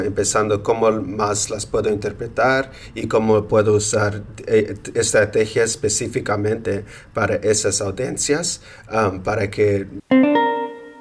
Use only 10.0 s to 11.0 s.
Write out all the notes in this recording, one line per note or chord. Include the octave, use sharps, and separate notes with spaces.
C4
D4
A#4